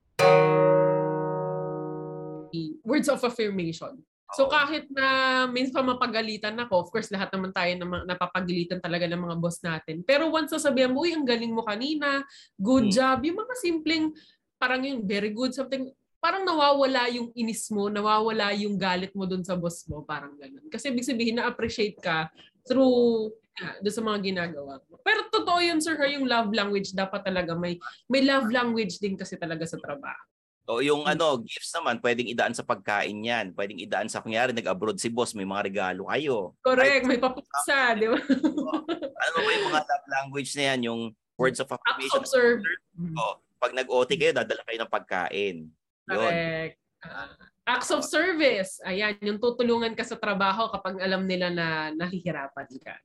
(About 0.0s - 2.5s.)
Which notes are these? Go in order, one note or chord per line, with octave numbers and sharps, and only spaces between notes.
D#3 F#3